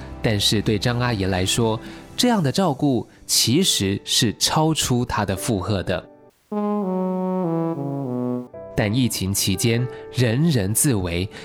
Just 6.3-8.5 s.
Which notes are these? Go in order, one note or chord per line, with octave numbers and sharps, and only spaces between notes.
G#3
F#3
E3
C#3
B2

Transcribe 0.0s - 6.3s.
但是对张阿姨来说，这样的照顾其实是超出他的负荷的。